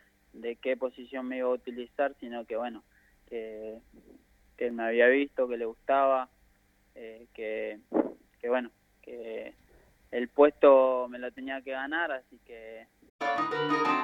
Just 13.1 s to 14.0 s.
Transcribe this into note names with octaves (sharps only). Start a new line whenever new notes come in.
B3 A4 C#5 D5 F5
A2 D#4 B4
D3 F#4 A#4 B4
B3 D#4 G#4 A#4
F#3 A3 C4 D4 D#4 A5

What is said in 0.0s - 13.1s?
de qué posición me iba a utilizar, sino que bueno, que, que me había visto, que le gustaba, eh, que, que bueno, que el puesto me lo tenía que ganar, así que